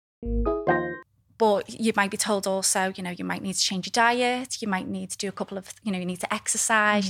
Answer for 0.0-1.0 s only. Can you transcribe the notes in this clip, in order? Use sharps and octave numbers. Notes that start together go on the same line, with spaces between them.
G#1 A#3
E4 G#4 D#6
D#2 F3 C6 G6 A#6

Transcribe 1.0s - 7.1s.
but you might be told also, you know, you might need to change your diet, you might need to do a couple of, you know, you need to exercise, you